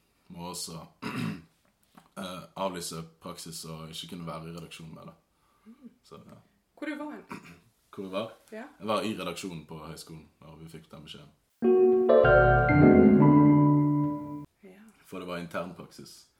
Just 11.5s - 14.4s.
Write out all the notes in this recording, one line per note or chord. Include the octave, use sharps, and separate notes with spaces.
A#3 F#4
A4 C5 D5 E5
G#1 B2 F#5 F6 G6
F2 D3 D#3 D4 C7
G#3 A3 B3 C4 F#4
D3 D4 B5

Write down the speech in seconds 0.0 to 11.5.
må også eh, avlyse praksis og ikke kunne være i redaksjonen med det. Så, ja. Hvor du var hen? Hvor du var? Ja. Jeg var i redaksjonen på høyskolen da vi fikk den beskjeden.